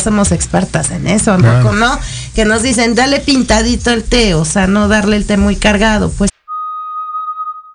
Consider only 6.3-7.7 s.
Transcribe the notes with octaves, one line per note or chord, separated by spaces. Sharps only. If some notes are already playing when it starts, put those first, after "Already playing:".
D#6